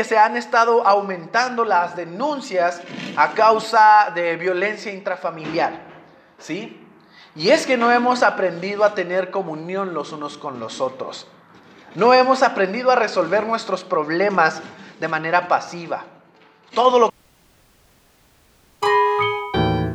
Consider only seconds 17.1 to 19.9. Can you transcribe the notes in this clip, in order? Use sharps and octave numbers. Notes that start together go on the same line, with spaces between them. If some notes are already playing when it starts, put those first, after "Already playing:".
G#4 B5 C6 D6 A#6
D#6 C#7 G7
D#2 A2 E3 F#4 G5